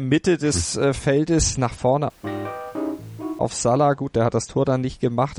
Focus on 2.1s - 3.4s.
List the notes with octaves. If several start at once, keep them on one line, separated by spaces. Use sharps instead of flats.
G#2 F4 G4 D5 G5 A#6
B4 D#5 G5 D6
C#4 D#4 E4 G4 G#4 D#5
A1
D#4 E4 F#4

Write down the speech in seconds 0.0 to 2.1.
Mitte des äh, Feldes nach vorne